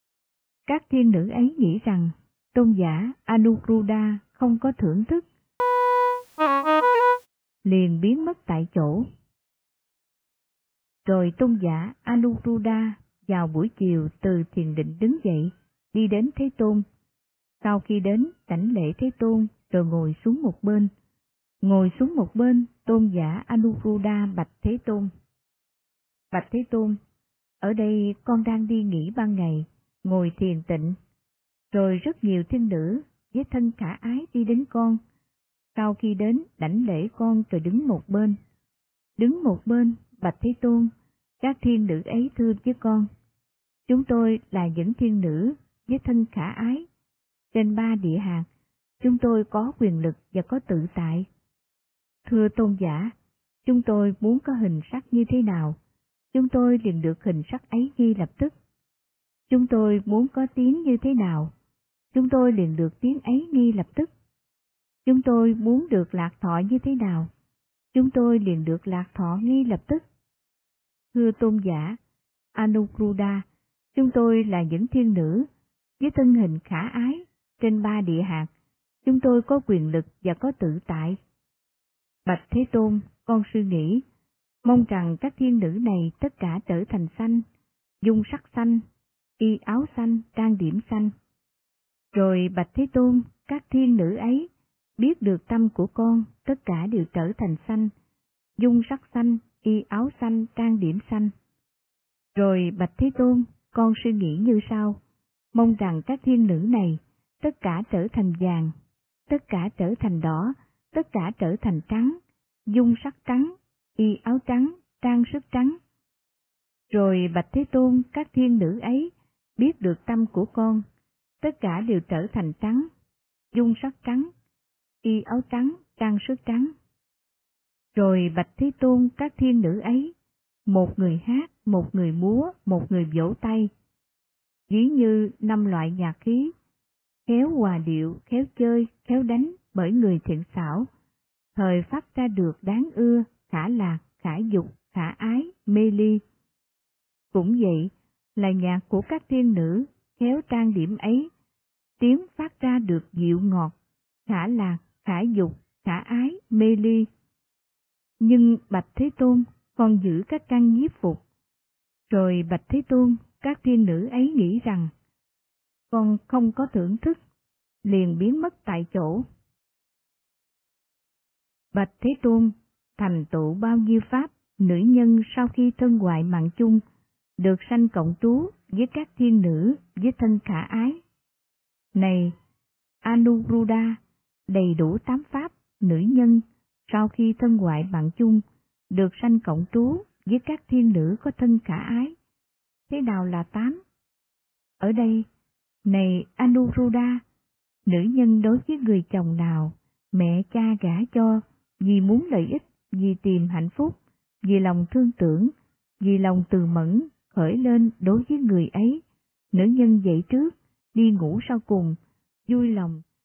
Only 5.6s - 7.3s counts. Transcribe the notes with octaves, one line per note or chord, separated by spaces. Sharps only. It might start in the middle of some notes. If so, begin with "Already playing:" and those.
Already playing: B4
D#4
C#4
D#4
B4
A#4
B4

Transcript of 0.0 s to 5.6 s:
Các thiên nữ ấy nghĩ rằng tôn giả Anuruddha không có thưởng thức,